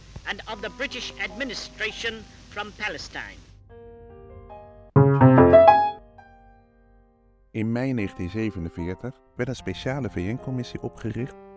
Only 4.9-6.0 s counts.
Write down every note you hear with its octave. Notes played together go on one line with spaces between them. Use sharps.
C#3
C3
F2
E5
G#5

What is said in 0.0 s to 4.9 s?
and of the British administration from Palestine.